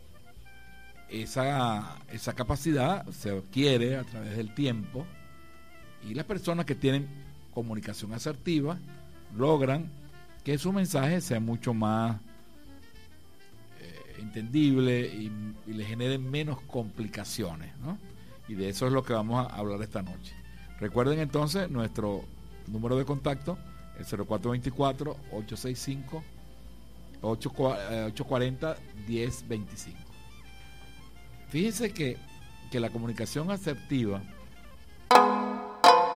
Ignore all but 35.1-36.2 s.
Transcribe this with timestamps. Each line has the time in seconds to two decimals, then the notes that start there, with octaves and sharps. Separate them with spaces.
35.11 G#3 B3
35.84 F3 F4 B4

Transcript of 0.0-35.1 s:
Esa, esa capacidad se adquiere a través del tiempo y las personas que tienen comunicación asertiva logran que su mensaje sea mucho más eh, entendible y, y, le generen menos complicaciones. ¿no? Y de eso es lo que vamos a hablar esta noche. Recuerden entonces nuestro número de contacto, el 0424-865. 840-1025. Fíjense que, que, la comunicación asertiva,